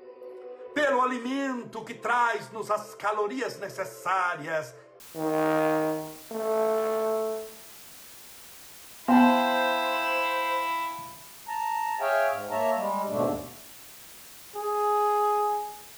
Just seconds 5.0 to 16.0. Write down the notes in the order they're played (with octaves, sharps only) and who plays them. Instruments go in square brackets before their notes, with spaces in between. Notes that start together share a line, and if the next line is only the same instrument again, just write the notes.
[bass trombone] D#3
A3
[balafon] B3 [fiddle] E4 [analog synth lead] C5 [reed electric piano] F5 G5 A5
[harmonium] A5 A#5
G#4 C#5 E5 F5 G5 G#5
G#2
A#3 C#5 E5 A5 A#5
G3 G#3
D#2 G#2 B2 A3 D4
[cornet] G#4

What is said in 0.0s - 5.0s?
Pelo alimento que traz-nos as calorias necessárias,